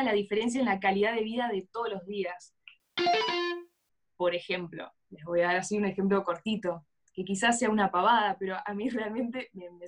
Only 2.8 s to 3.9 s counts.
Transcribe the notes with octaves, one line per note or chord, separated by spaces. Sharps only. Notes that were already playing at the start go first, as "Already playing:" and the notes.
F4
F5
A4
B5
F4